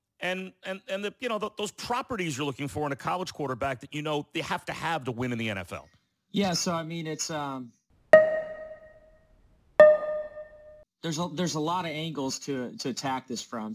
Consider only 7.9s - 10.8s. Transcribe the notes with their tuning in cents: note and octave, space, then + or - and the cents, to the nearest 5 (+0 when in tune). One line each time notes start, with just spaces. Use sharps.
D#5 +15
D#5 -35